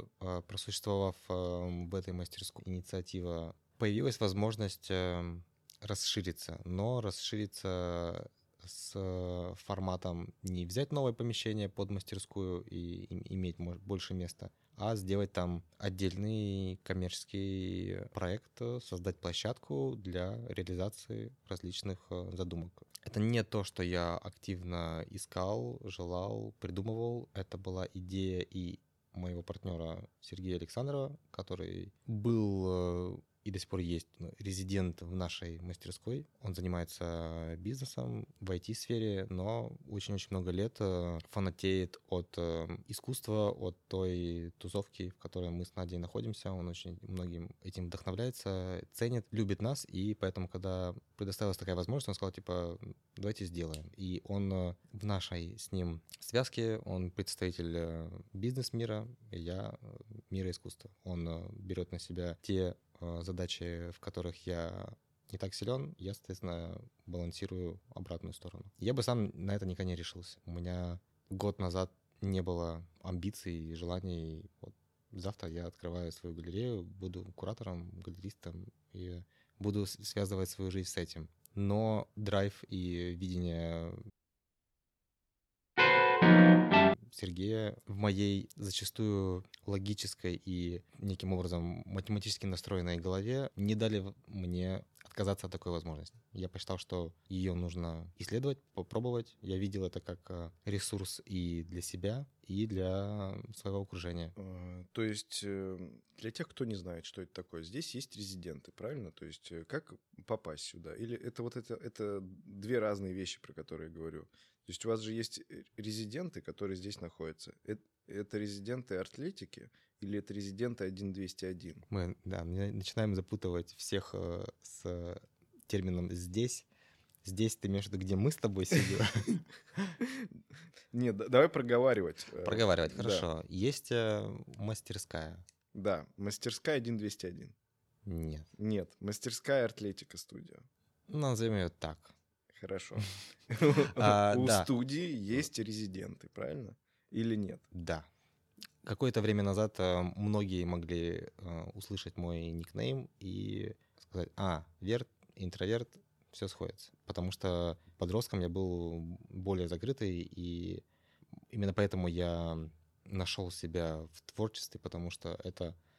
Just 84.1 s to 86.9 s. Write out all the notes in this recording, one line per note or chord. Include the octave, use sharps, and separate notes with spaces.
F#4 A4 B4 C5
F3 F#3 A#3 B3 D#4
F#2 G3 G4 E5 A5